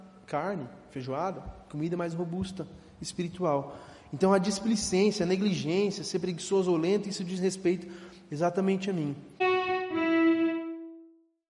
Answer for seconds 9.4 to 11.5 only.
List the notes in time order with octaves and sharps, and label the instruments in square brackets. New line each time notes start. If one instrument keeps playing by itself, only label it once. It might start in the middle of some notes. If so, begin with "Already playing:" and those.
Already playing: [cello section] F#4
E4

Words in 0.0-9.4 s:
carne, feijoada, comida mais robusta, espiritual. Então a displicência, a negligência, ser preguiçoso ou lento, isso diz respeito exatamente a mim.